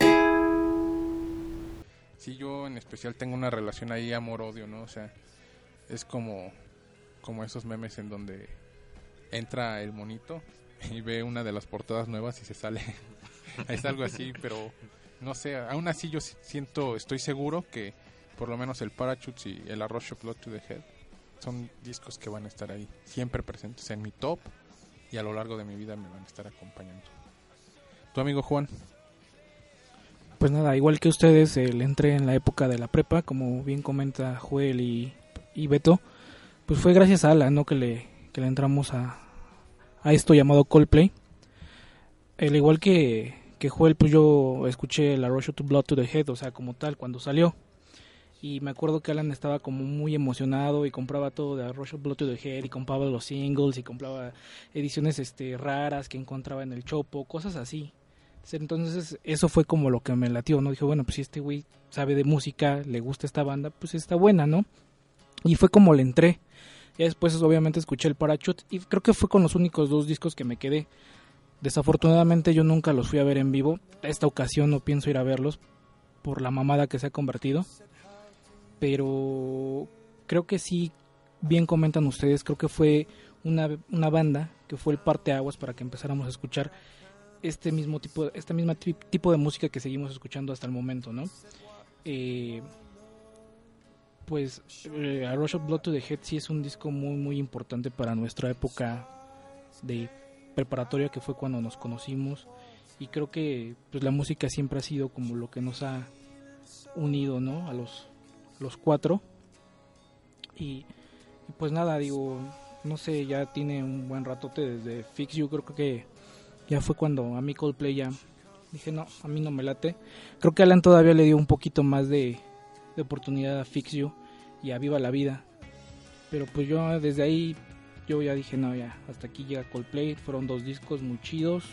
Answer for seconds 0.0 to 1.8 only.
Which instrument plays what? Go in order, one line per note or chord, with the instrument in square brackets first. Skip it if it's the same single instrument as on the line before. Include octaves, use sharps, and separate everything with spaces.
[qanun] E4 G#4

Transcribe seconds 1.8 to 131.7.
sí yo en especial tengo una relación ahí amor-odio, ¿no? O sea, es como, como esos memes en donde entra el monito y ve una de las portadas nuevas y se sale. es algo así, pero no sé, aún así yo siento, estoy seguro que por lo menos el Parachutes y el Arroyo Blood to the Head son discos que van a estar ahí, siempre presentes en mi top y a lo largo de mi vida me van a estar acompañando. Tu amigo Juan pues nada, igual que ustedes, eh, le entré en la época de la prepa, como bien comenta Joel y, y Beto, pues fue gracias a Ala, ¿no? Que le, que le entramos a, a esto llamado Coldplay. Al igual que, que Joel, pues yo escuché la Rush to Blood to the Head, o sea, como tal, cuando salió. Y me acuerdo que Alan estaba como muy emocionado y compraba todo de Rush of Blood to the Head y compraba los singles y compraba ediciones este raras que encontraba en el Chopo, cosas así. Entonces eso fue como lo que me latió, ¿no? Dije, bueno, pues si este güey sabe de música, le gusta esta banda, pues está buena, ¿no? Y fue como le entré. Ya después obviamente escuché el Parachute y creo que fue con los únicos dos discos que me quedé. Desafortunadamente yo nunca los fui a ver en vivo. Esta ocasión no pienso ir a verlos por la mamada que se ha convertido. Pero creo que sí, bien comentan ustedes, creo que fue una, una banda que fue el parte aguas para que empezáramos a escuchar este mismo tipo, este mismo tipo de música que seguimos escuchando hasta el momento, ¿no? Eh, pues eh, A Rush of Blood to the Head sí es un disco muy muy importante para nuestra época de preparatoria que fue cuando nos conocimos y creo que pues la música siempre ha sido como lo que nos ha unido, ¿no? A los los cuatro. Y, pues nada digo no sé ya tiene un buen ratote desde Fix. You creo que ya fue cuando a mi Coldplay ya dije no a mí no me late creo que Alan todavía le dio un poquito más de, de oportunidad a Fix You y a Viva la Vida. Pero pues yo desde ahí yo ya dije no ya hasta aquí llega Coldplay fueron dos discos muy chidos.